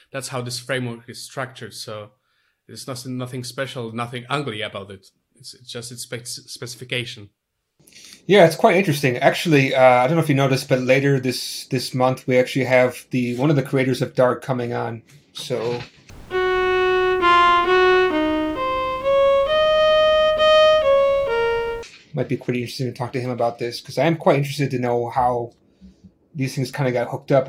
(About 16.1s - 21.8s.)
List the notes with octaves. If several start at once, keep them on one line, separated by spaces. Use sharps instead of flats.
F#4
F4
F#4
D#4
C5
C#5
D#5
D#5
C#5
A#4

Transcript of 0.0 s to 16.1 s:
That's how this framework is structured. So there's nothing nothing special, nothing ugly about it. It's, it's just its spec- specification. Yeah, it's quite interesting. Actually, uh, I don't know if you noticed, but later this this month we actually have the one of the creators of Dart coming on, so